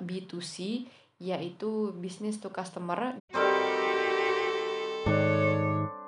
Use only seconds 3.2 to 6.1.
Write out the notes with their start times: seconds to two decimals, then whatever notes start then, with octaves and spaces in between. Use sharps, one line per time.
3.34 D#3 G3 C4 F#4 G4 A4
5.06 G#2 D#3 D4 C#5